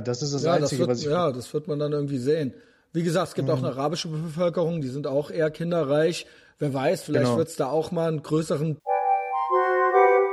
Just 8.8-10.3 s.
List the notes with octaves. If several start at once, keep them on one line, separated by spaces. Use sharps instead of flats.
B4 D5 G5 G#5
G5
A#5 C6
F#4 C5 C6
G4 B4 F#5 D6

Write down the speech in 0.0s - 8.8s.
das ist das ja, Einzige, das wird, was ich. Ja, das wird man dann irgendwie sehen. Wie gesagt, es gibt mhm. auch eine arabische Bevölkerung, die sind auch eher kinderreich. Wer weiß, vielleicht genau. wird es da auch mal einen größeren